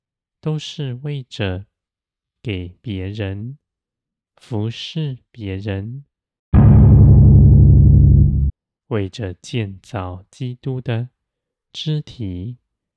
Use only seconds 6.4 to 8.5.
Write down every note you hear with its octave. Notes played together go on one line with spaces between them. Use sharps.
G1 C#2 A2 G#3